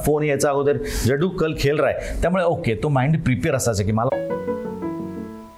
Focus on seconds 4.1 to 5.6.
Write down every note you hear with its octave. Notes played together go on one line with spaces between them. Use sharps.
E3 C#5
F#2 B4
A3 B4
F#2 A4
E3 E4
F#2
A3